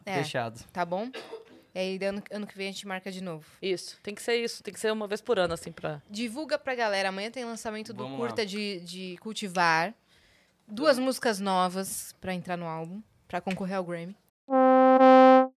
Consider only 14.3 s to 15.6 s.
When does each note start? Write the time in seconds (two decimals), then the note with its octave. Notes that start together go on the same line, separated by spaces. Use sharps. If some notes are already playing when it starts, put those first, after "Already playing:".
14.51 C4
14.99 C4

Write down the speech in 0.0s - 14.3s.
É, Fechado. tá bom? E aí, ano, ano que vem a gente marca de novo. Isso. Tem que ser isso. Tem que ser uma vez por ano, assim, pra. Divulga pra galera. Amanhã tem lançamento do Vamos Curta de, de Cultivar. Duas músicas novas pra entrar no álbum. Pra concorrer ao Grammy.